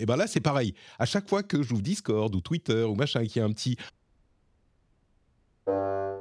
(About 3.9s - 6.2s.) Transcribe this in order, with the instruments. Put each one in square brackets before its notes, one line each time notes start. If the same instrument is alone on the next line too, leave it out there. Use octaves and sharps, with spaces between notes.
[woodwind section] G2